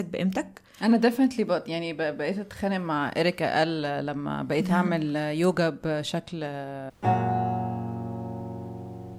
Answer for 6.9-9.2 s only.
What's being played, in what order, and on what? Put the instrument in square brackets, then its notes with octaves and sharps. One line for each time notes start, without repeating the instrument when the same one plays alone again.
[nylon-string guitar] F#2 A#2 F#3 G#3 F#4